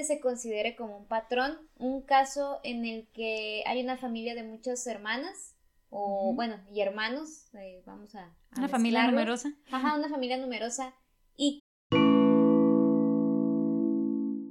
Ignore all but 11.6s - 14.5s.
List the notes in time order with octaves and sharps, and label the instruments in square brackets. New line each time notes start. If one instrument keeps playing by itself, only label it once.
[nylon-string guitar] E3 [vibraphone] A3 C#4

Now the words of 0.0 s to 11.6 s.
se considere como un patrón, un caso en el que hay una familia de muchas hermanas, o bueno, y hermanos, eh, vamos a... a Una familia numerosa. Ajá, una familia numerosa, y